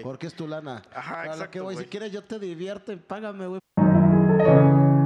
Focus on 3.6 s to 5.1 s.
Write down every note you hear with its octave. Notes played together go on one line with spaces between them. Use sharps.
F#2 D#3 D#4
E4
G#4
A4
D#5
C#3 E3 C#5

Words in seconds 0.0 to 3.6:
Porque es tu lana. Ajá, A lo exacto, que voy, güey. si quieres yo te divierto, págame, güey.